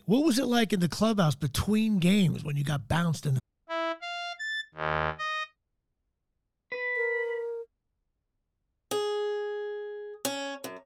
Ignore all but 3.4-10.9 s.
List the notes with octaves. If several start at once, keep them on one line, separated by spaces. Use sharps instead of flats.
E4
F5
A6
D#2
D#5
B4
A#4
G#4
C#4
F#2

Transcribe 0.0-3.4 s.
What was it like in the clubhouse between games when you got bounced in the